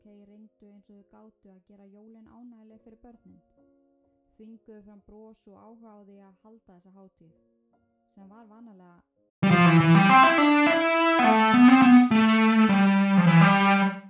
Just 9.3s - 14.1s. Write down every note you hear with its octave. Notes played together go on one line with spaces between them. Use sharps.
G3
F3
E3
E3
G3
C4
E4
D4
E4
B3
A3
B3
C4
B3
A3
G3
F3
E3
G3